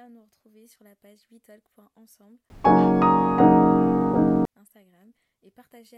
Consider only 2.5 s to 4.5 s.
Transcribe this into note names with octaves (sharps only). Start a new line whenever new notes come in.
C#3 F#3 A#3 D#4 G#5 C#6
A#5 D#6
C#3 F#3 A#3 D#4 F#5 A#5
C#3 F#3 A#3 D#4